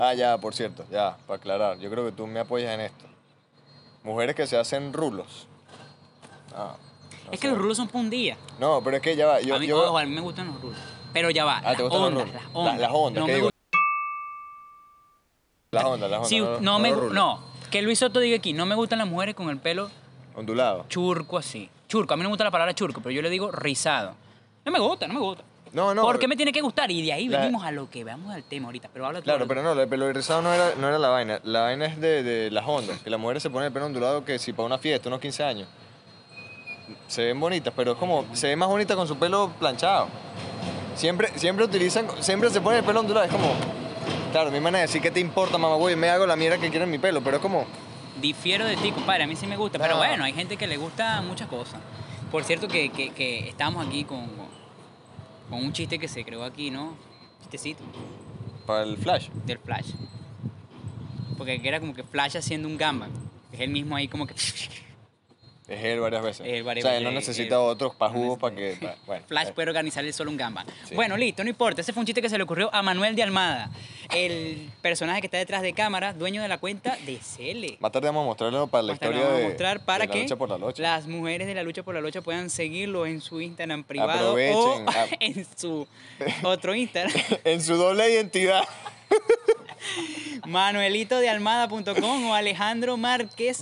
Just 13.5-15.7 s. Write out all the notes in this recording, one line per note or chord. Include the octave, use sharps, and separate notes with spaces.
D6 C#7 E7